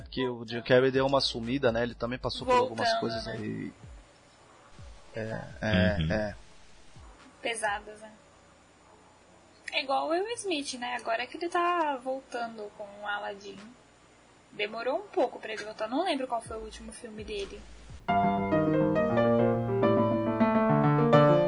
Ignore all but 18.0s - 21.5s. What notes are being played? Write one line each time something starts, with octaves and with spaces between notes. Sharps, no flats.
G2 F5
G2
G2
D#3 D#5
D#3
C5
G2
A#3 D#5
A#2
D5
A#3
A#2 C5
A#2
G3
A2 D5
A2
A2
A3
A3
A3
D3
D3
A#3
D3 D5
F3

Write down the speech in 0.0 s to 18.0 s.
Porque o Jim Carrey deu uma sumida, né? Ele também passou por algumas Voltando, coisas né? aí. É, é, Uhum. é. Pesadas, né? É igual o Will Smith, né? Agora que ele tá voltando com o Aladdin. Demorou um pouco pra ele voltar. Não lembro qual foi o último filme dele.